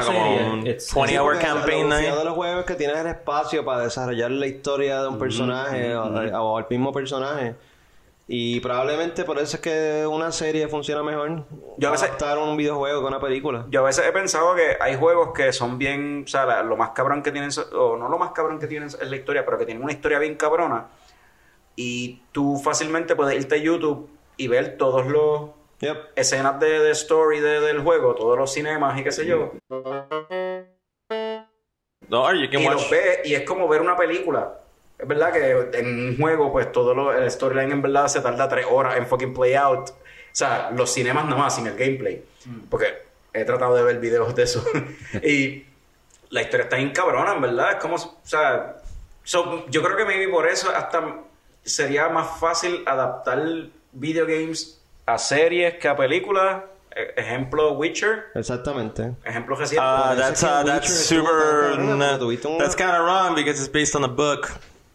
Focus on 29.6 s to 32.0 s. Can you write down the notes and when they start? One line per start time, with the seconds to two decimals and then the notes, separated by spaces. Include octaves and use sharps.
29.71 C3
29.85 C3
29.91 C#3
30.11 D#3
30.31 F#3
31.11 A3